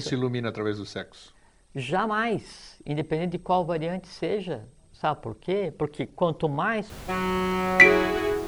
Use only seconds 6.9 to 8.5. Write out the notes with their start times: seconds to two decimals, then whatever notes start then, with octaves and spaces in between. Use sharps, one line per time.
7.09 F#3
7.80 E4 F#4 G#4 B6 D7